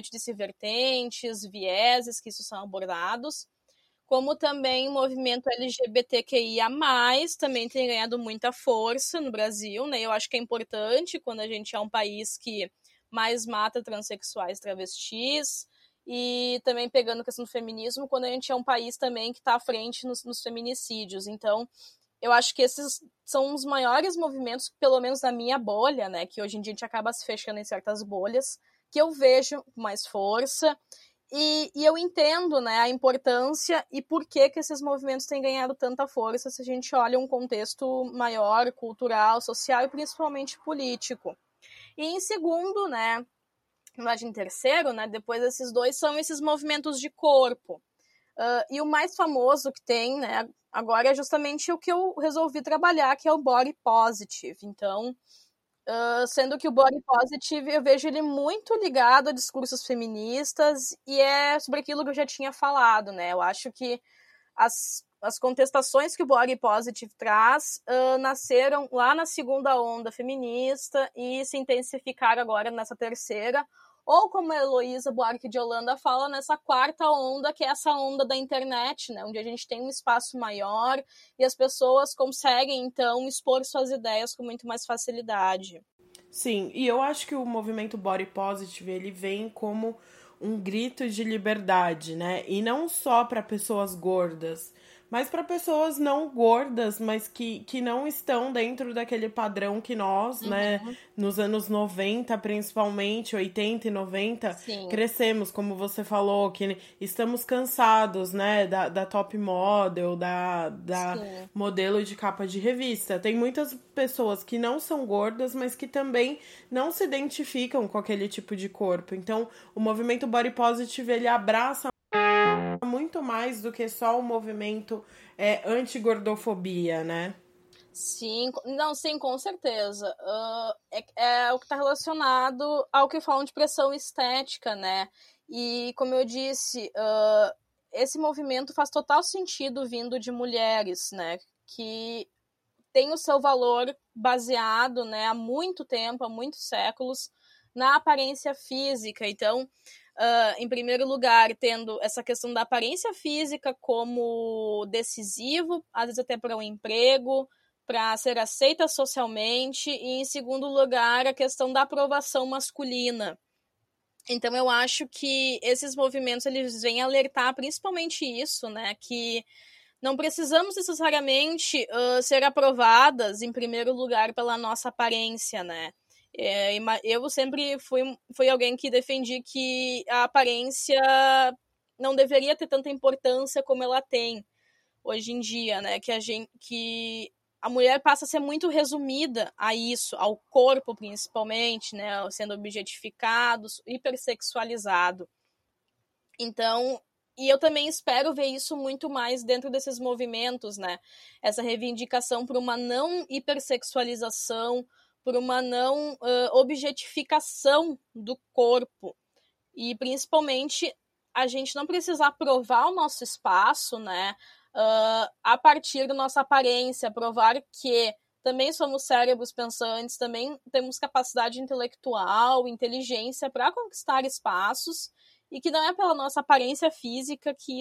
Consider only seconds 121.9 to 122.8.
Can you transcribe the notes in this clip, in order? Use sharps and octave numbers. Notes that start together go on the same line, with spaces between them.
G#3 G#4
F2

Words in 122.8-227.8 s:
muito mais do que só o movimento é anti-gordofobia, né? Sim, não, sim, com certeza. Uh, é, é, o que está relacionado ao que falam de pressão estética, né? E como eu disse, uh, esse movimento faz total sentido vindo de mulheres, né? Que tem o seu valor baseado, né, há muito tempo, há muitos séculos, na aparência física. Então, uh, em primeiro lugar, tendo essa questão da aparência física como decisivo, às vezes até para um emprego, para ser aceita socialmente, e em segundo lugar, a questão da aprovação masculina. Então eu acho que esses movimentos eles vêm alertar principalmente isso, né, que não precisamos necessariamente uh, ser aprovadas em primeiro lugar pela nossa aparência, né? É, eu sempre fui, fui alguém que defendi que a aparência não deveria ter tanta importância como ela tem hoje em dia, né? Que a gente, que a mulher passa a ser muito resumida a isso, ao corpo principalmente, né? Sendo objetificado, hipersexualizado. Então, e eu também espero ver isso muito mais dentro desses movimentos, né? Essa reivindicação por uma não hipersexualização, por uma não uh, objetificação do corpo. E principalmente a gente não precisar provar o nosso espaço, né? Uh, a partir da nossa aparência, provar que também somos cérebros pensantes, também temos capacidade intelectual, inteligência para conquistar espaços e que não é pela nossa aparência física que